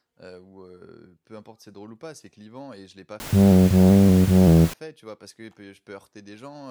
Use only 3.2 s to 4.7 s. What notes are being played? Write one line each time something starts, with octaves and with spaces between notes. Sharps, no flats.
G2
F#2
F#2
G2
F#2
F#2
E2